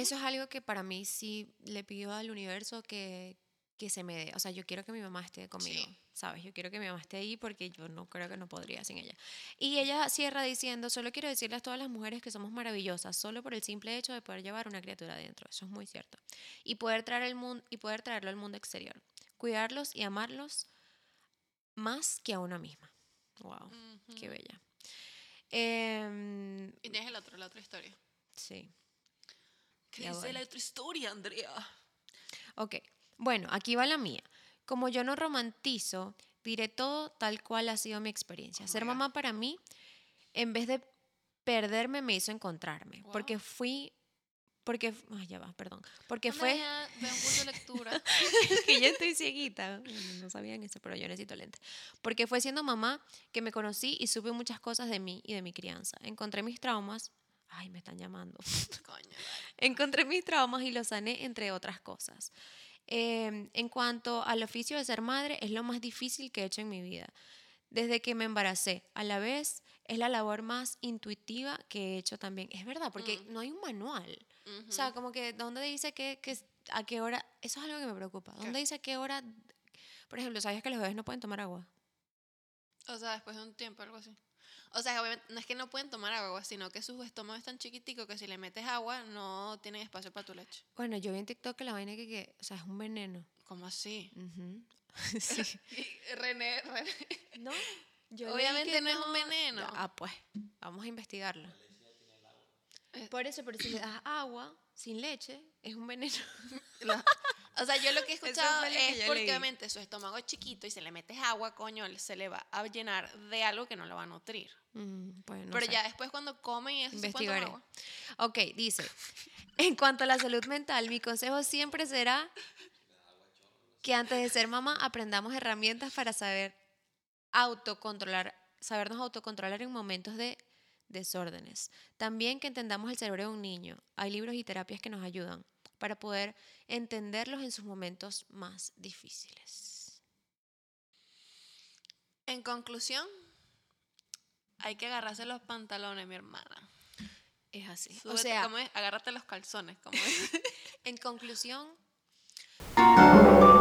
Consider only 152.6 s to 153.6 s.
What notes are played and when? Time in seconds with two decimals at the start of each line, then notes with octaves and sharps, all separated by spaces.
152.77 A#2 F4 F#4 A#5
152.97 D2 F#3 D4 A4 F5 F#5
153.13 F3 G3 G#3 C#5
153.25 G4 B4 C#5
153.41 D6